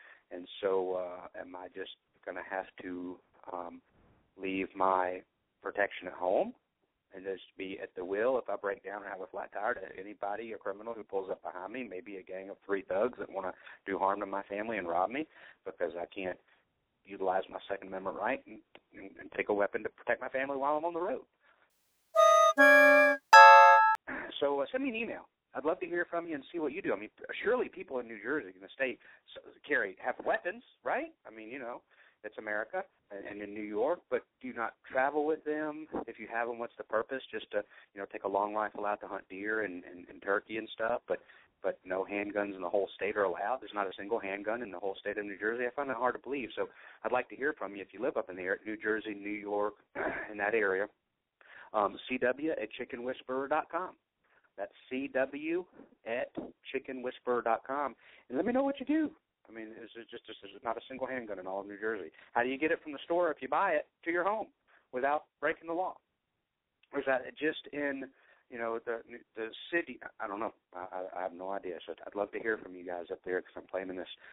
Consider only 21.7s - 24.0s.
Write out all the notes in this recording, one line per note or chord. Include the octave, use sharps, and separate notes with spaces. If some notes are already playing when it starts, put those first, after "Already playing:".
D#5 E5 D#6
C#4 D5 G#6
C#5 F5 A5 D#6 E6 G#6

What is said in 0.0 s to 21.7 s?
and so uh, am I just going to have to um, leave my protection at home? And just be at the will if I break down and have a flat tire to anybody, a criminal who pulls up behind me, maybe a gang of three thugs that want to do harm to my family and rob me because I can't utilize my Second Amendment right and, and, and take a weapon to protect my family while I'm on the road.